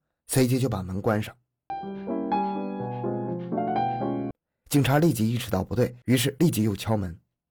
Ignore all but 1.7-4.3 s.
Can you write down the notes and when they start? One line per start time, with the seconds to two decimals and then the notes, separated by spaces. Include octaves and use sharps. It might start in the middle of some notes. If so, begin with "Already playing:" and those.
Already playing: G5
1.83 G3
2.07 A#3 C#4 E4
2.31 G3 G#5
2.55 B3 D4
2.80 B2
3.04 G#3 C4 F4
3.27 F3
3.52 A3 D4 F#4
3.57 F5
3.68 F#5
3.76 B2 G5
4.00 G#3 C#4 F4